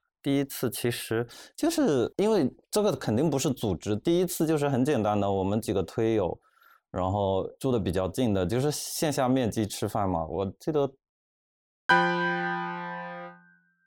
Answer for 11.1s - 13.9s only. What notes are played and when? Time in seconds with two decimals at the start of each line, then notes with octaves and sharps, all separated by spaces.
11.89 F3 G5 B5 F#6 G6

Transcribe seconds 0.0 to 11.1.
第一次其实就是因为这个肯定不是组织，第一次就是很简单的，我们几个推友，然后住的比较近的，就是线下面基吃饭嘛，我记得